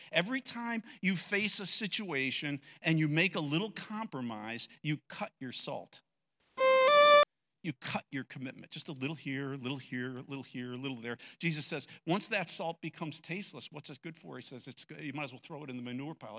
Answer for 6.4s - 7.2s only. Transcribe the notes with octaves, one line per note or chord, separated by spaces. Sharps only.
C5
D5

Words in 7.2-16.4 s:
You cut your commitment. Just a little here, a little here, a little here, a little there. Jesus says, once that salt becomes tasteless, what's it good for? He says, it's good. you might as well throw it in the manure pile.